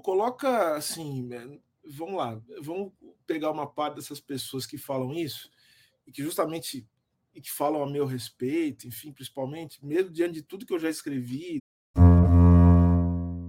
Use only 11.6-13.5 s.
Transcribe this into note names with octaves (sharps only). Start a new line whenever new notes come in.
F2
F2